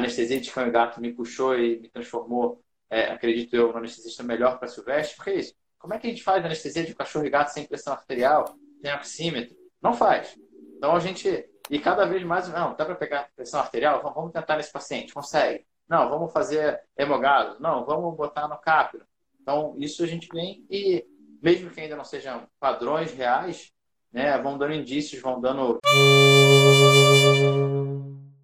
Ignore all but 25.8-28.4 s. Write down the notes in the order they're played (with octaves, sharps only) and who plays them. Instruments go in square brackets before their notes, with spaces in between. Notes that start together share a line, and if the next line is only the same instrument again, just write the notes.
[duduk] C#3 [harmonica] D5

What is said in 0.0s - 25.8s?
anestesia de cão e gato me puxou e me transformou, é, acredito eu, no anestesista melhor para Silvestre, porque é isso. como é que a gente faz anestesia de cachorro e gato sem pressão arterial, sem oxímetro? Não faz. Então a gente, e cada vez mais, não, dá para pegar pressão arterial? Vamos tentar nesse paciente, consegue. Não, vamos fazer hemogado. Não, vamos botar no cápilo. Então, isso a gente vem e, mesmo que ainda não sejam padrões reais, né, vão dando indícios, vão dando